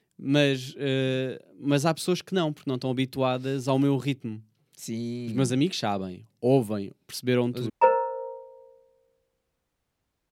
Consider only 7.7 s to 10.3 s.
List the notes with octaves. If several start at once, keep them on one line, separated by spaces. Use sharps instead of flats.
A#4 C5 D#5 A#5